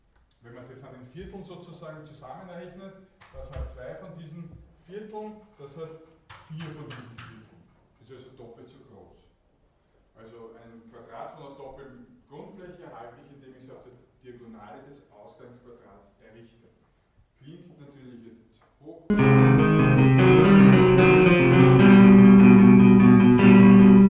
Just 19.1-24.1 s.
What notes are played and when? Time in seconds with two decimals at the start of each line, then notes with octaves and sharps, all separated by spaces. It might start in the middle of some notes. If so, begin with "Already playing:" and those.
Already playing: G#3
19.19 C3
19.39 D#3
19.59 D#3
19.79 C3
19.98 C3
20.18 D#3 F#3
20.38 D#3
20.45 G3
20.59 C3
20.73 F#3
20.78 C3
20.98 D#3 F#3
21.18 D#3
21.26 F3
21.39 C3
21.52 F#3
21.59 C3
21.79 B2 G3
22.00 B2
22.18 B2
22.39 B2
22.59 B2
22.80 B2
23.00 B2
23.20 B2
23.39 B2 G3
23.59 B2
23.79 B2